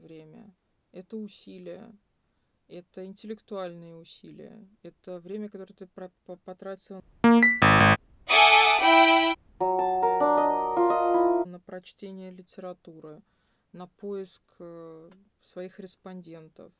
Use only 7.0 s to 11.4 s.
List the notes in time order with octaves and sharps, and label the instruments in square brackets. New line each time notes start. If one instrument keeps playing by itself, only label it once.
[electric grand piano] A#3
B6
G#1
G#1
[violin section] A4 E5 F#5 G#5 D6 D#6
E4 G5
[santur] F#3
A5
A#4
D4
D#5
F4
D#5
E4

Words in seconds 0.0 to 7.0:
время, это усилия, это интеллектуальные усилия, это время, которое ты потратил